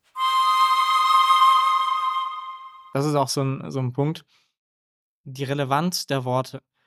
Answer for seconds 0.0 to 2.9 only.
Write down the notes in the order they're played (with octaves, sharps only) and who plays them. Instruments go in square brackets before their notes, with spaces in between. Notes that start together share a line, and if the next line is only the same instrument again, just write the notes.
[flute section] C6 D#6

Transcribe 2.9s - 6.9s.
Das ist auch so ein, so ein Punkt. Die Relevanz der Worte.